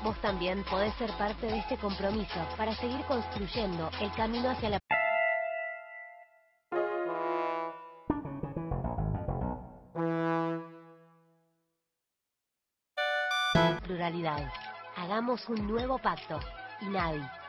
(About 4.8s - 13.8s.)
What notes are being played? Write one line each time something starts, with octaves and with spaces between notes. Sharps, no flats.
E5 F5 A5
F4 G#4 C#5 D#5
E3
D4
C#3
C#3
E3
F1
A#1
G#1
F2
F1
B1
E3
D5 F#5
D6
E3 F3 A4 B4 E5 G#5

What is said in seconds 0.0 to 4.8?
Vos también podés ser parte de este compromiso para seguir construyendo el camino hacia la